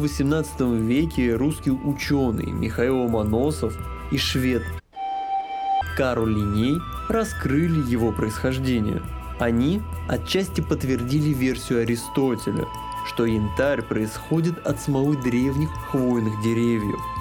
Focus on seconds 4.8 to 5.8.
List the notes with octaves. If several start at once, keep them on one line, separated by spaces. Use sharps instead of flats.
G5
G5